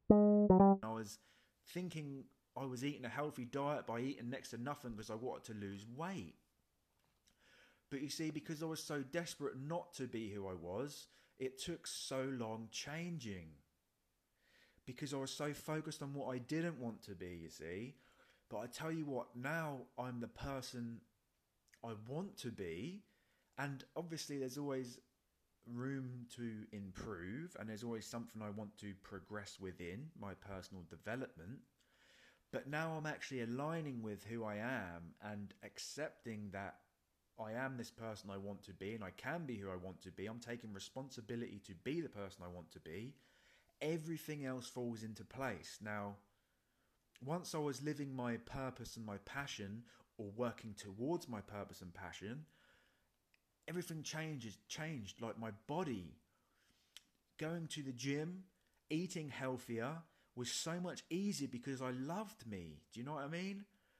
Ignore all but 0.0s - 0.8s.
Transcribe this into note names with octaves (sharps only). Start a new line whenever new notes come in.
G#3
F#3
G3